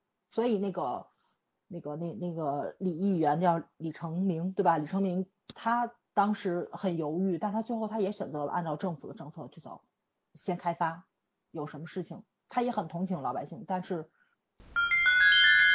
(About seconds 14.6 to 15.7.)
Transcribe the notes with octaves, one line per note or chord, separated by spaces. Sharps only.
F6
C7
F#6
G#6
G7
A6
C7